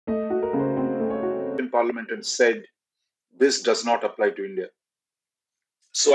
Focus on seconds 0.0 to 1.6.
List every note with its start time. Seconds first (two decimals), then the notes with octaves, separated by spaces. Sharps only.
0.07 A3 D#5
0.30 F#4
0.43 A#4
0.53 C#3
0.59 C5
0.77 C4 C5
0.99 A3
1.10 C#5
1.23 F#4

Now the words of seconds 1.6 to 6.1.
in Parliament and said, this does not apply to India. So